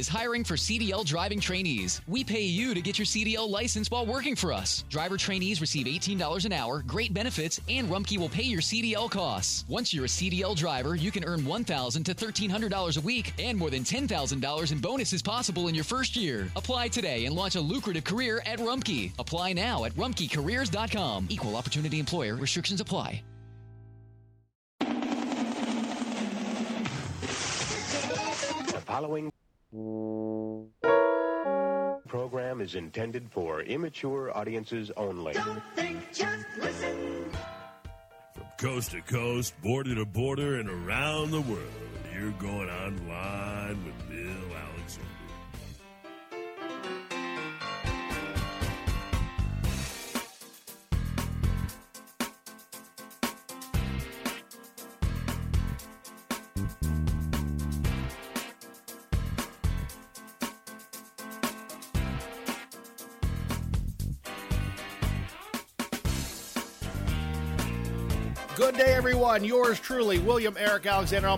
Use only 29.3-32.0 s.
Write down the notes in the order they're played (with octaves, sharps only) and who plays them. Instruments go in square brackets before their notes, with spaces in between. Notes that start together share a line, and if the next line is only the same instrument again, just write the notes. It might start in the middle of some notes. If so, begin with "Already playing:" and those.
[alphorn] A2
[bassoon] E4 [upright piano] A#4 C#5 [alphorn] B4
[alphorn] G3 [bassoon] C#4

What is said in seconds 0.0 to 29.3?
is hiring for CDL driving trainees. We pay you to get your CDL license while working for us. Driver trainees receive $18 an hour, great benefits, and Rumpke will pay your CDL costs. Once you're a CDL driver, you can earn $1,000 to $1,300 a week and more than $10,000 in bonuses possible in your first year. Apply today and launch a lucrative career at Rumpke. Apply now at rumpkecareers.com. Equal opportunity employer. Restrictions apply. Following